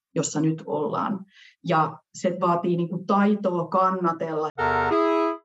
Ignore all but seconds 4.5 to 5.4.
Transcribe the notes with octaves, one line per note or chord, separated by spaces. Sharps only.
E2 C3 A4 A#4 F#5 A#5
E4 G#4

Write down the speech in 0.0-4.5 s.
jossa nyt ollaan. Ja se vaatii niin kuin taitoa kannatella